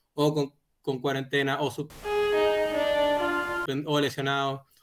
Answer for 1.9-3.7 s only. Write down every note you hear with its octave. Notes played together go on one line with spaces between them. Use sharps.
G#4
D#4
D4
F4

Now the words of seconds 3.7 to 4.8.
o lesionados